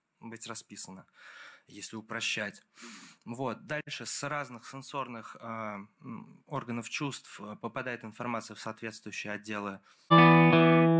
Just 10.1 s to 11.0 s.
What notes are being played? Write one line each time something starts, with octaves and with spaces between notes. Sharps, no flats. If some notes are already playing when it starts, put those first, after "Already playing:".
Already playing: E3 D5
B3
E3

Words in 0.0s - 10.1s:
быть расписано если упрощать. Вот. Дальше с разных сенсорных э, органов чувств э, попадает информация в соответствующие отделы